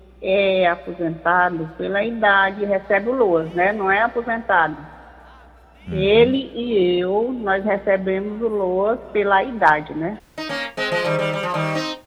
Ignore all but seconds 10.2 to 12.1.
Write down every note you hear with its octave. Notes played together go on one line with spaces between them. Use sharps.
D#4
A#3 C#4
G#3 C4
F3 G#3
D#3 G3
D#3 G3
G3
F3
D#3 G3
C4 D#4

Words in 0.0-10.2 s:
é aposentado pela idade, recebe o LOAS, né? Não é aposentado. Ele e eu, nós recebemos o LOAS pela idade, né?